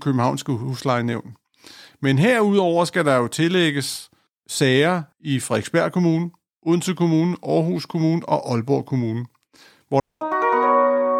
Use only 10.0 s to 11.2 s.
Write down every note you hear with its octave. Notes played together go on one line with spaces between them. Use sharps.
D#4
F#4
A#4
B3
C#5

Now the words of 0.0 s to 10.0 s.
københavnske huslejenævn. Men herudover skal der jo tillægges sager i Frederiksberg Kommune, Odense Kommune, Aarhus Kommune og Aalborg Kommune, hvor